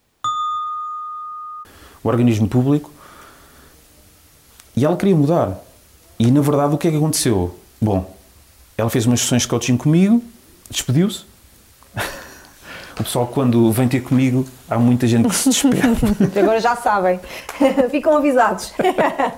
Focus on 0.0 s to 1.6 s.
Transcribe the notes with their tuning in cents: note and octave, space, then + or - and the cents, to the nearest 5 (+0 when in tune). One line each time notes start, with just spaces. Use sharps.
D#6 -20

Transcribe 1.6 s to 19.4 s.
um organismo público e ela queria mudar. E na verdade, o que é que aconteceu? Bom, ela fez umas sessões de coaching comigo, despediu-se. O pessoal, quando vem ter comigo, há muita gente que se despede. Agora já sabem. Ficam avisados.